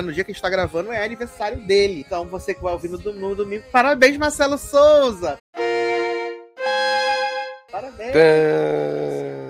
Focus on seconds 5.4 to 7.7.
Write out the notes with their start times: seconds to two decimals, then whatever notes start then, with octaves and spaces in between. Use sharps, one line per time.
5.56 F4 A#4
6.59 C5 G#5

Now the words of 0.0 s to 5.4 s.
No dia que a gente tá gravando é aniversário dele. Então você que vai ouvir no domingo, parabéns, Marcelo Souza!